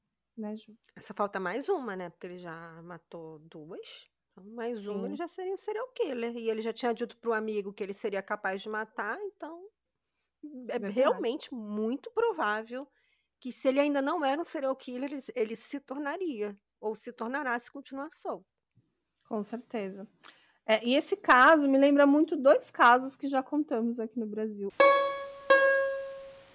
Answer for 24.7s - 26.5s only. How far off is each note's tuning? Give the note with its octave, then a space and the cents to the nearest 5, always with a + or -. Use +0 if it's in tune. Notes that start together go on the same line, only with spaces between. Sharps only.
C#5 +5
C#5 -30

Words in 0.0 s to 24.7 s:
né, Ju? Essa falta mais uma, né? Porque ele já matou duas. Então, mais uma, Sim. ele já seria um serial killer. E ele já tinha dito pro amigo que ele seria capaz de matar, então é, realmente muito provável que se ele ainda não era um serial killer, ele, ele se tornaria, ou se tornará se continuar solto. Com certeza. É, e esse caso me lembra muito dois casos que já contamos aqui no Brasil.